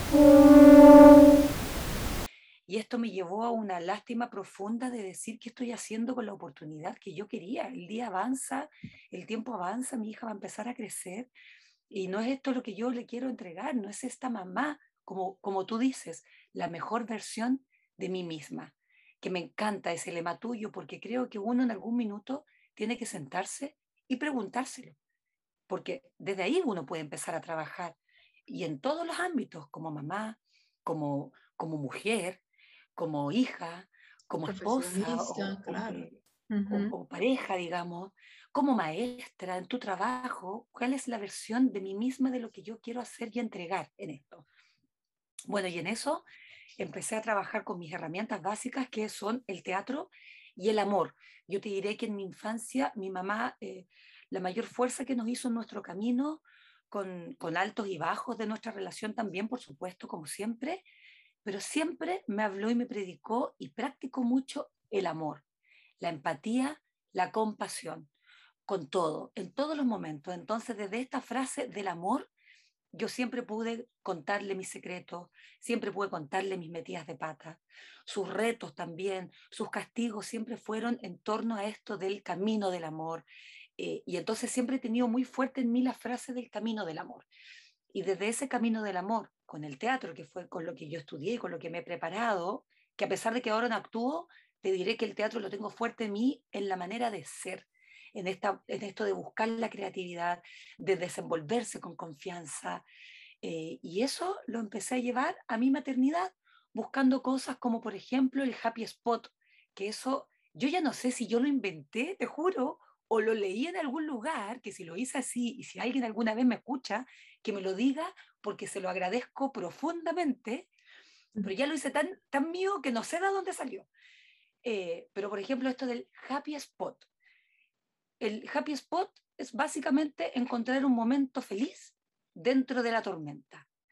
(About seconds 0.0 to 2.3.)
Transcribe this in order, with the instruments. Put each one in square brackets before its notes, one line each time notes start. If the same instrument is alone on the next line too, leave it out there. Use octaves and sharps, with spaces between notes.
[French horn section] C#4 D4